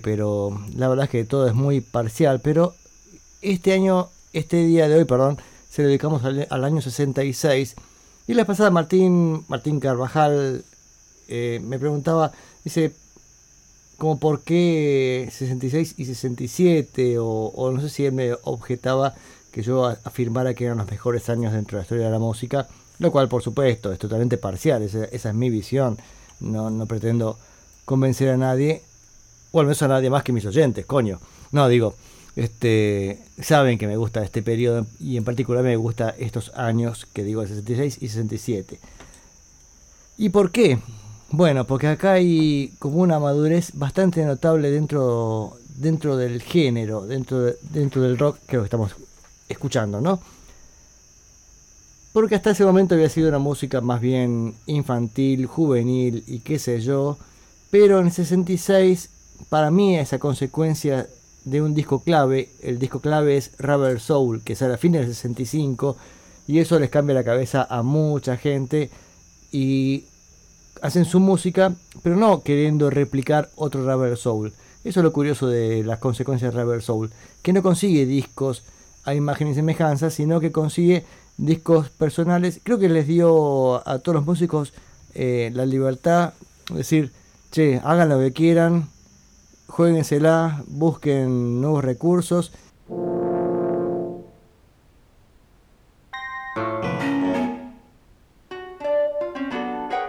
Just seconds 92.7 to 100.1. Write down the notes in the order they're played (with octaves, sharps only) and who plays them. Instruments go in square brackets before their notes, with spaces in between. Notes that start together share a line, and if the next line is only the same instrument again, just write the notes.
[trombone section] A#2 C#3 E3 F3 A3
[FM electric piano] G5 C6 A#6
[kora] A2 A3 F4
[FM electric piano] C2 F2 A#3 [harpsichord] D3 B4
[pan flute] C#4 [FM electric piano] A#4 A#5
[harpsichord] F#2 A2
[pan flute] B3 [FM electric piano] A#4 G#5
[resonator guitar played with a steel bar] F#4
D4 D5
F4
C4 C#4
F#3 B3 D4 F4 F#4 A4
G#4 A#4 B4 C#5 F#5 G5